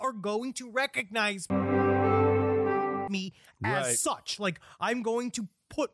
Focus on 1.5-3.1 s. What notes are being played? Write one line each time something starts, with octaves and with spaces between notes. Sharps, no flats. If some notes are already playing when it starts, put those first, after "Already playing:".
Already playing: G2 D3 G3 C4
G4
A4
A4
G4